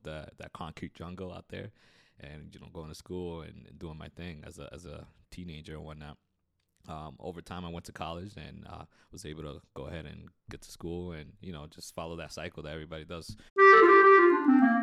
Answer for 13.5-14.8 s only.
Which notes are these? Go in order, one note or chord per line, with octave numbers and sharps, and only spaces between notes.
G4
A4
F4
G4
G4
F4
D4
C4
A#3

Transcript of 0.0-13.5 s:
that that concrete jungle out there, and you know going to school and doing my thing as a as a teenager and whatnot um, over time, I went to college and uh, was able to go ahead and get to school and you know just follow that cycle that everybody does.